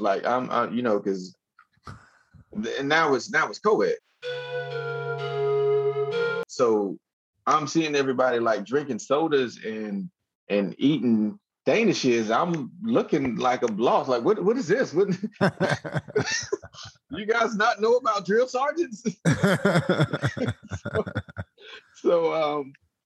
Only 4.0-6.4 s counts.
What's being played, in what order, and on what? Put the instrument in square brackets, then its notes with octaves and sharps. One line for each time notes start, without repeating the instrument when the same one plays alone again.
[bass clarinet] C#3 [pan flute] B4
[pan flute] A#4
G#4
[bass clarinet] F3 [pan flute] A#4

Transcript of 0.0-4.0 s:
Like I'm, I, you know, because and now it's now it's co-ed.